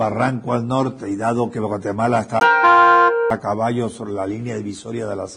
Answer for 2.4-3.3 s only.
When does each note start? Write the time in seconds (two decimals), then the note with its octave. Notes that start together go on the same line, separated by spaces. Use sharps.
2.41 A#4 C5 G5
2.63 F4